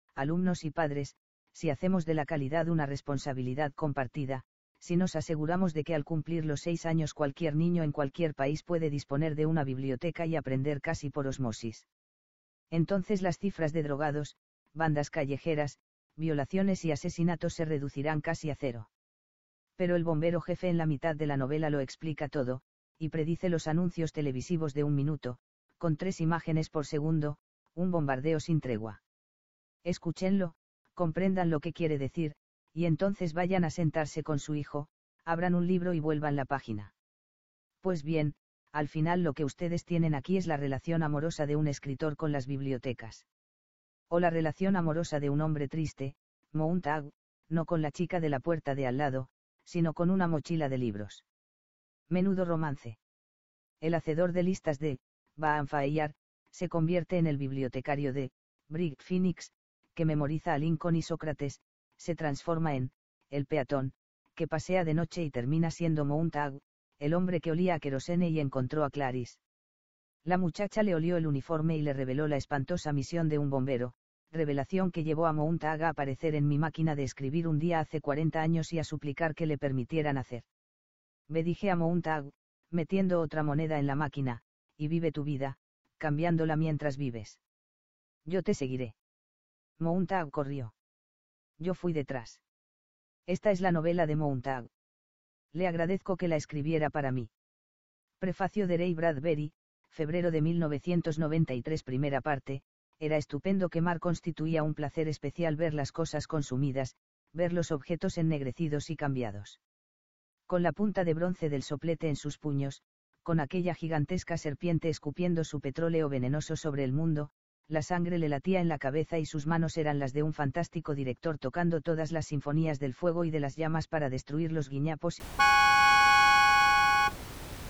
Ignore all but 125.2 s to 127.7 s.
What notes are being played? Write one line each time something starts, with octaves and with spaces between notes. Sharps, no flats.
G#5 C#6 F#6